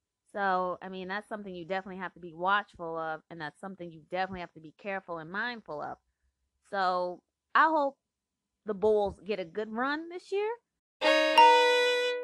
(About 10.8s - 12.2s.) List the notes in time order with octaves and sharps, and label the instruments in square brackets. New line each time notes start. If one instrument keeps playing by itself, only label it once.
[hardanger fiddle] D#4 C#5
[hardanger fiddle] B4 [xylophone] A#5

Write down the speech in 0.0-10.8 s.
So, I mean, that's something you definitely have to be watchful of, and that's something you definitely have to be careful and mindful of. So, I hope the Bulls get a good run this year.